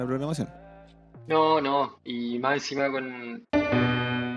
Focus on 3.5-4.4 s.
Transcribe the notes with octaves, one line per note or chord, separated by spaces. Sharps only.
D4
B2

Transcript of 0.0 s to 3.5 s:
programación. No, no, y más encima con...